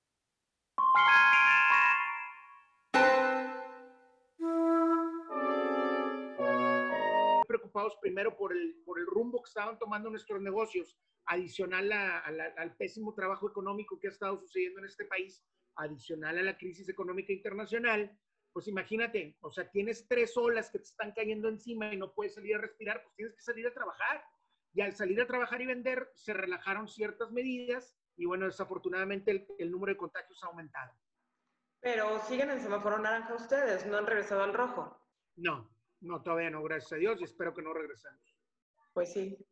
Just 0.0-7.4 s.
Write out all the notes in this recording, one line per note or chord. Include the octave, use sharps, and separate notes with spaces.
C6 C#6
G#5 F6 C7 C#7 G7
A#5 G#6 D#7
C7 D7 D#7 F7
A6 E7
B5 C#6 A#6 E7
C4 B4 C5 A5
E4
C4 C#4 F#4 G#4 A4 D5
B2 C#5
G#1 D5 D#5 A#5